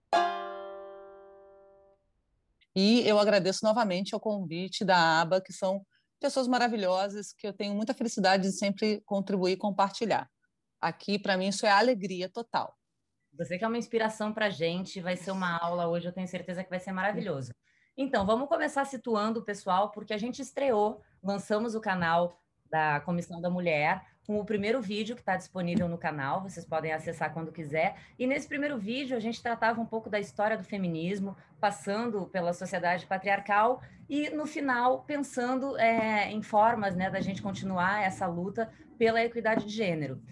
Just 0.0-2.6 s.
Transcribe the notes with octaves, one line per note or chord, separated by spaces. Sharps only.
G3 F4 A4 F5 G#5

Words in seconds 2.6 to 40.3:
E eu agradeço novamente ao convite da ABA, que são pessoas maravilhosas, que eu tenho muita felicidade de sempre contribuir e compartilhar. Aqui, para mim, isso é alegria total. Você que é uma inspiração para a gente, vai ser uma aula hoje, eu tenho certeza que vai ser maravilhoso. Então, vamos começar situando o pessoal, porque a gente estreou, lançamos o canal da Comissão da Mulher, com o primeiro vídeo que está disponível no canal, vocês podem acessar quando quiser. E nesse primeiro vídeo a gente tratava um pouco da história do feminismo, passando pela sociedade patriarcal e no final pensando é, em formas né, da gente continuar essa luta pela equidade de gênero.